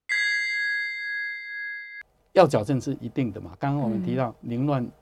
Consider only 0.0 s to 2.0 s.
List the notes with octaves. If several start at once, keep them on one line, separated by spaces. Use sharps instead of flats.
G#6 B6 C7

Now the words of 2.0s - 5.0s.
要矫正是一定的嘛？刚刚我们提到凌乱，